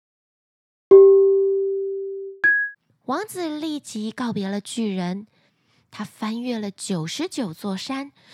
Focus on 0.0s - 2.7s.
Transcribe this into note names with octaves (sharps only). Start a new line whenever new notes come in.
G4
G#6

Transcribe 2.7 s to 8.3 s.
王子立即告别了巨人，他翻越了九十九座山，